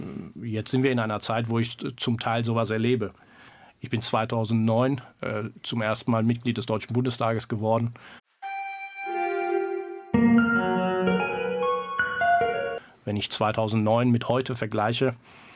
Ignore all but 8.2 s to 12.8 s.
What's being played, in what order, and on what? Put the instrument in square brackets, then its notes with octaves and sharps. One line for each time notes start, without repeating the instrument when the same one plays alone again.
[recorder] G5
[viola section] F4 G4
[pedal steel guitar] A#3
F6
F#3
F#3
A#4
G#5
B4
C#6
F#6
F5
A#4
C#5